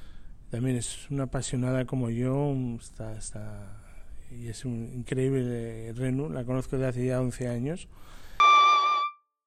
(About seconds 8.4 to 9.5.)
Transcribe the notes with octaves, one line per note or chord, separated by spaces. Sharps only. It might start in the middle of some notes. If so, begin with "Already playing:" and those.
Already playing: D6